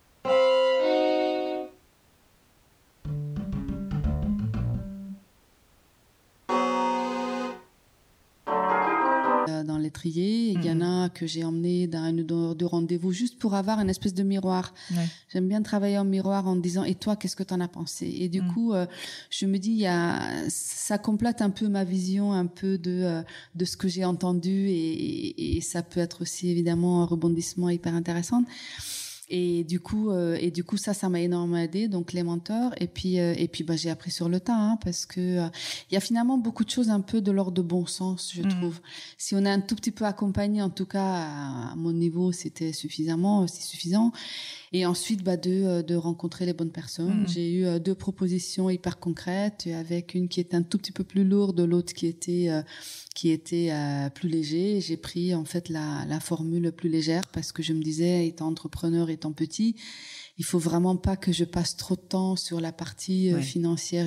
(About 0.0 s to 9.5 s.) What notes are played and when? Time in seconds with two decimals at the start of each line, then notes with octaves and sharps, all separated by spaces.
0.25 C4 F5 B5
0.79 D#4 F#4
3.05 D3
3.36 G3
3.52 C#3
3.68 G3
3.91 D3
4.04 D2
4.22 G#3
4.39 A2
4.54 A#1
4.74 G3
6.49 F#3 B3 G#4 C5
8.47 D3 F#3 A3 A4
8.68 G4 G#4 A#4 F5
8.82 D#4 E4 G4
9.01 C4 D#4
9.24 G3 B3 D4